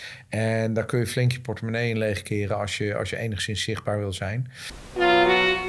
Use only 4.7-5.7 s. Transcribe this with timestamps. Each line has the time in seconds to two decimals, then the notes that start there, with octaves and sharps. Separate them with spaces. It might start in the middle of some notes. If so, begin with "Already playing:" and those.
4.96 B2 F#3 F4
5.26 F#4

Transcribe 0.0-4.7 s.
En daar kun je flink je portemonnee in leegkeren als je, als je enigszins zichtbaar wil zijn.